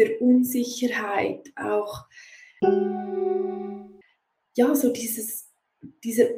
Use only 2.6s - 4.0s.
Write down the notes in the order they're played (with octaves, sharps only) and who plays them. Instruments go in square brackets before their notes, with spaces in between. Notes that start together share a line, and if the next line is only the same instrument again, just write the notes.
[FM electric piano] G#3 F#4 G4 F#5 G5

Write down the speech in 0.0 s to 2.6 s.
der Unsicherheit, auch